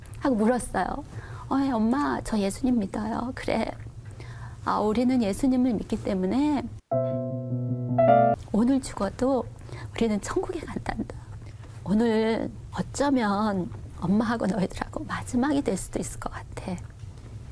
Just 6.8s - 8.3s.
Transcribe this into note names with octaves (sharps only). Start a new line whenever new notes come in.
B2 C5 E5
B2
B2
B2
B2
B2
E5
A3 D5 F5